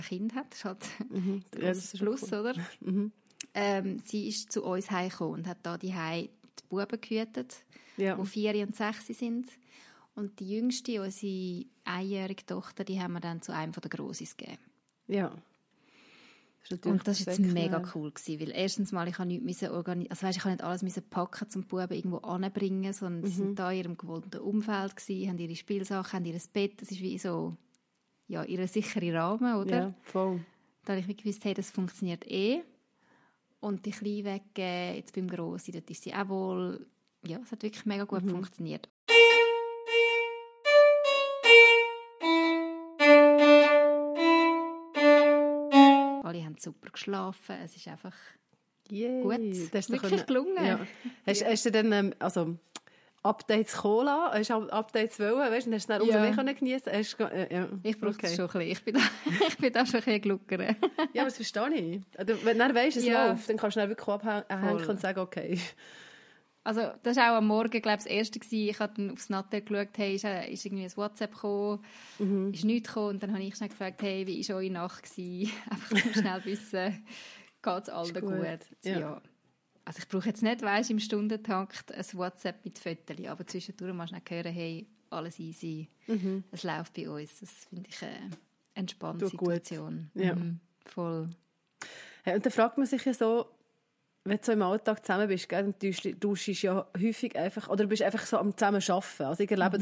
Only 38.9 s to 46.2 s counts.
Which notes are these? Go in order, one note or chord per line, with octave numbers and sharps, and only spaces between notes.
A#4
A#4
D5
C#5
A#4
E4
D4
D4
E4
D4
C#4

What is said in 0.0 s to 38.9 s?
Kind hat, das ist halt mhm. der ja, Schluss, cool. oder? Mhm. Ähm, sie ist zu uns heimgekommen und hat da die die Buben gehütet, ja. die vier und sechs sind. Und die jüngste, unsere einjährige Tochter, die haben wir dann zu einem der Grossis gegeben. Ja. Das und das war jetzt mega cool gewesen, weil erstens mal ich habe nichts organisieren, also weißt, ich habe nicht alles müssen packen zum Buben irgendwo anbringen, sondern mhm. sie sind da in ihrem gewohnten Umfeld gewesen, haben ihre Spielsachen, haben ihr Bett, das ist wie so ja ihre sichere Rahmen, oder? Ja, voll. Da habe ich gewusst, hey, das funktioniert eh. Und die Kleine weggeben, jetzt beim Grossen, dort ist sie auch wohl, ja, es hat wirklich mega gut mhm. funktioniert.